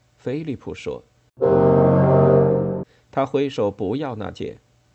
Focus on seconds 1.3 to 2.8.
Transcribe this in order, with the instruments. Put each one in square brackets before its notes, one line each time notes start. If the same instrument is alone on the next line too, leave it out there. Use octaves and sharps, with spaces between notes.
[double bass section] F#1 [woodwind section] D#2 C3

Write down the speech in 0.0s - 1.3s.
菲利普说，